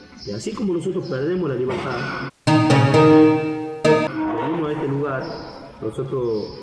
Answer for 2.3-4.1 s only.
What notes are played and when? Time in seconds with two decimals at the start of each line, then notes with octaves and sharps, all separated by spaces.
2.47 D#3 D#4
2.70 C#3 C#4
2.94 D#3 D#4
3.85 D#3 D#4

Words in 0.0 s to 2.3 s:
que así como nosotros perdemos la libertad,